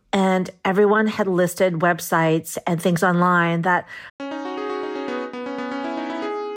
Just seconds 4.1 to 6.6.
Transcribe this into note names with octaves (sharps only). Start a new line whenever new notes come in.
C#4
D#4
F#4
G#4
F#4
D#4
C#4
B3
B3
C#4
B3
C#4
E4
D#4
E4
G#4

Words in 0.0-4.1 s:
And everyone had listed websites and things online that